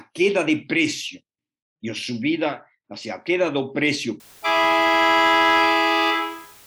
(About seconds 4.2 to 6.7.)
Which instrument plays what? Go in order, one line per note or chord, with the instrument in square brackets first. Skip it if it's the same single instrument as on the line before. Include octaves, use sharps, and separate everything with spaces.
[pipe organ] E4 G#4 D6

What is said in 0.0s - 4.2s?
queda de precio y a subida, o sea, a queda do precio